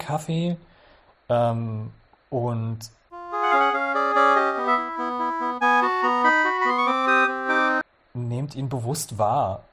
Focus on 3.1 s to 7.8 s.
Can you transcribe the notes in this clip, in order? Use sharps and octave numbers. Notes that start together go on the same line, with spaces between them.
F4
G#4
F#5
C#4 F5
F#5
C#4 F5
G#4 D5
C#4 D5
G4 D#5
B3
E5
E4
B3
E4
B3
B3 G#5
F#4 A5
B3 A#5
D#4 B5
F#4
B5
B3 C6
C#6
C4 D6
G4 D#6
C4
D#4 D6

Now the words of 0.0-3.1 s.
Kaffee ähm, und